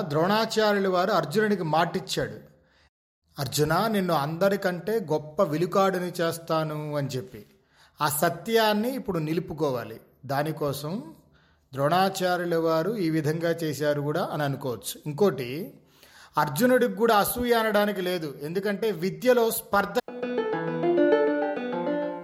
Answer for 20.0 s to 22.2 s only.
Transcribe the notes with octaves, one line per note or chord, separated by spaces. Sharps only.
B3
B3
A4
E3
B3
F4
D4
A4
D4
G4
B3
F3
D4
F3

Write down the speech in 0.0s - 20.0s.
ద్రోణాచార్యుల వారు అర్జునుడికి మాటిచ్చాడు. అర్జున నిన్ను అందరికంటే గొప్ప విలుకాడుని చేస్తాను అని చెప్పి. ఆ సత్యాన్ని ఇప్పుడు నిలుపుకోవాలి. దానికోసం ద్రోణాచార్యుల వారు ఈ విధంగా చేశారు కూడా అని అనుకోవచ్చు. ఇంకోటి అర్జునుడికి కూడా అసూయ అనడానికి లేదు. ఎందుకంటే విద్యలో స్పర్ధ